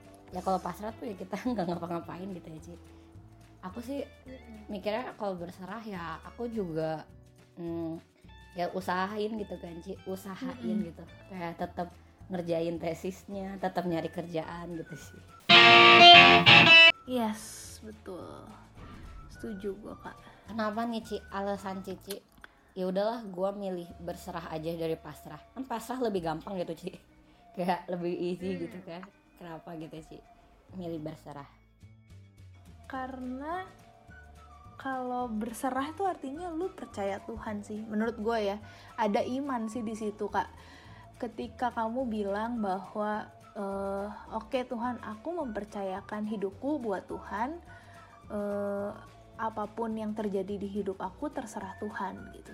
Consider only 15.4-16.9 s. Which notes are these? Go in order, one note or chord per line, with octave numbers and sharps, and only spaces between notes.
F3 A#3
F4
F2
A#2 E3
E4